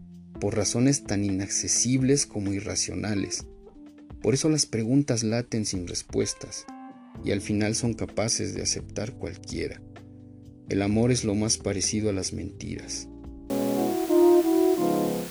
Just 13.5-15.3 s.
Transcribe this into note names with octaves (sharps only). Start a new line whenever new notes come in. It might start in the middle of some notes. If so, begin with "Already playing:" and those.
Already playing: B2 G#3 C#4
E4 F#4
D#4 F4
E4 F#4
C#3 F3 G#3 B3 D#4 F4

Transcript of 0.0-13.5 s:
por razones tan inaccesibles como irracionales. Por eso las preguntas laten sin respuestas, y al final son capaces de aceptar cualquiera. El amor es lo más parecido a las mentiras.